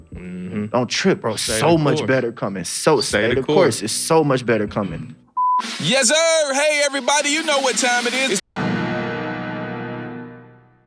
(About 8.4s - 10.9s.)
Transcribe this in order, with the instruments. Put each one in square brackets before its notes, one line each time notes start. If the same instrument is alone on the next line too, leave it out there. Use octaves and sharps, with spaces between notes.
[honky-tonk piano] B1 G2 B2 D#3 F3 A#3